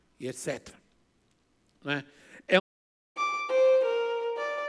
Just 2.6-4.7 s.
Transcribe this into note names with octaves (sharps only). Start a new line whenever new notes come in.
D6
C5
A#4
D5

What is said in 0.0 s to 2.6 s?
e etc. É? é